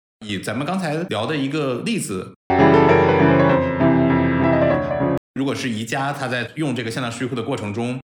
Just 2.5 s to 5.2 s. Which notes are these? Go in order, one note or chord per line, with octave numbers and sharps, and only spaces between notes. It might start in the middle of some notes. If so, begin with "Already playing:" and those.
Already playing: F#2 F#4 G4
C#3 E3 G3 G#4
A4
F#2 A#4
B4
C#3 E3 G3
C5
C#5
F2 C5
C3 E3
F2
C3 E3 E5
D#5
D5
D2 C#5
D5
C#3 F3